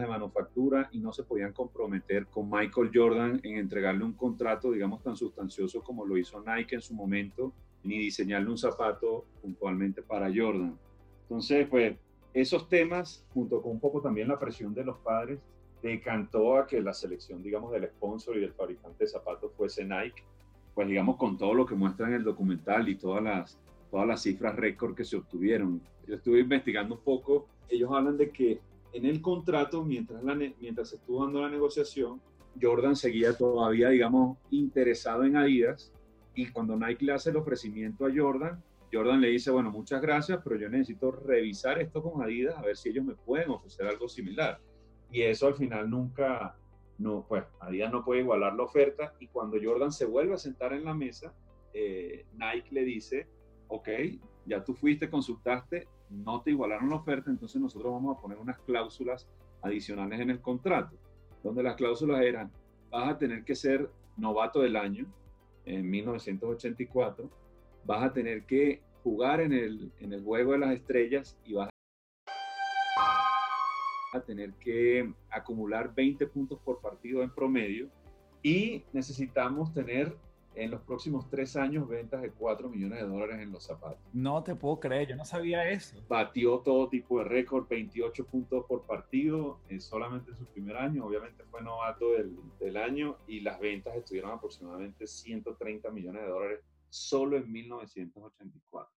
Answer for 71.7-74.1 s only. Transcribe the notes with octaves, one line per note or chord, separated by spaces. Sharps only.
G5
C6 D#6
C#6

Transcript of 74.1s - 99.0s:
a tener que acumular 20 puntos por partido en promedio y necesitamos tener en los próximos tres años ventas de 4 millones de dólares en los zapatos. No te puedo creer, yo no sabía eso. Batió todo tipo de récord, 28 puntos por partido, eh, solamente en su primer año, obviamente fue novato del, del, año y las ventas estuvieron aproximadamente 130 millones de dólares solo en 1984.